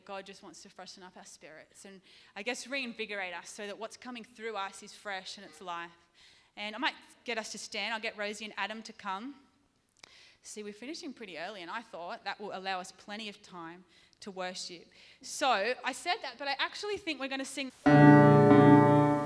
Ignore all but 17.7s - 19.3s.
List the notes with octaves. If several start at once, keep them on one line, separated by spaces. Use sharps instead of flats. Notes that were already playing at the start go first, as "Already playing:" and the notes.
A#2 D3 G#3 D4 G#4 D5
D3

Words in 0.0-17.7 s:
God just wants to freshen up our spirits and I guess reinvigorate us so that what's coming through us is fresh and it's life. And I might get us to stand. I'll get Rosie and Adam to come. See, we're finishing pretty early, and I thought that will allow us plenty of time to worship. So I said that, but I actually think we're going to sing